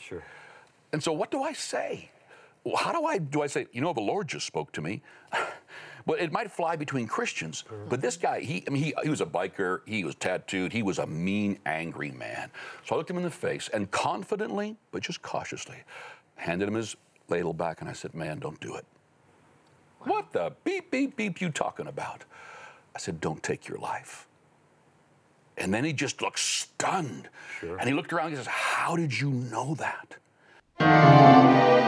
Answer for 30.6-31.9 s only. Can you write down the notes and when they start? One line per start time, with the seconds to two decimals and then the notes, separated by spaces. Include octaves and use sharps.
30.80 D#3 F4 A4 D5 F#5
31.03 C#3
31.25 C3
31.47 A#3 D#4 G4 B4 D#5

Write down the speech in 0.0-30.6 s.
Sure. And so what do I say? How do I do I say, you know, the Lord just spoke to me? well, it might fly between Christians, but this guy, he, I mean, he, he was a biker, he was tattooed, he was a mean, angry man. So I looked him in the face and confidently, but just cautiously, handed him his ladle back and I said, man, don't do it. What the beep, beep, beep you talking about? I said, don't take your life. And then he just looked stunned. Sure. And he looked around and he says, how did you know that?